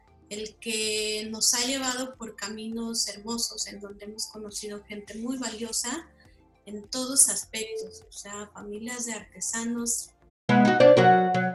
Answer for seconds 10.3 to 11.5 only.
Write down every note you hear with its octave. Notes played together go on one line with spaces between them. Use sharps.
G#3 B3 E4
D#4 F#4
D4 C5 D5
F#3 F#4 A#4
F#3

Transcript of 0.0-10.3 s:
el que nos ha llevado por caminos hermosos en donde hemos conocido gente muy valiosa en todos aspectos, o sea, familias de artesanos